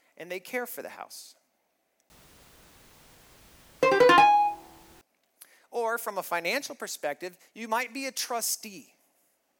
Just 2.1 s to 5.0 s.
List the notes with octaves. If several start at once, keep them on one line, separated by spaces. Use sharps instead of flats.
C5
G4
B4
F4
G#5